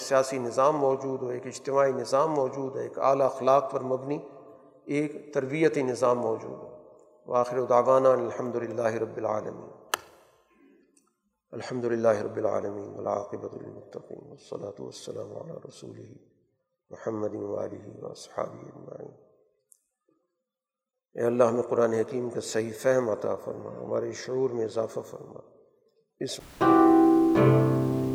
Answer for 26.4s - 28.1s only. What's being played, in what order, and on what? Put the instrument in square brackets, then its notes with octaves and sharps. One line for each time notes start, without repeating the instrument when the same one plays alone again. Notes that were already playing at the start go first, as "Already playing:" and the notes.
[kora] E3 C4 F#4 G4
G2 C3 A3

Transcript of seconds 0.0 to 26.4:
سیاسی نظام موجود ہو، ایک اجتماعی نظام موجود ہو، ایک اعلیٰ اخلاق پر مبنی ایک تربیتی نظام موجود ہو واخر داغانہ الحمد للہ رب العالمین۔ الحمد للہ رب العالمین ولاقبۃ المطقین والصلاة والسلام علی رسول محمد علیہ اجمعین۔ اے اللہ ہمیں قرآن حکیم کا صحیح فہم عطا فرما، ہمارے شعور میں اضافہ فرما۔ اس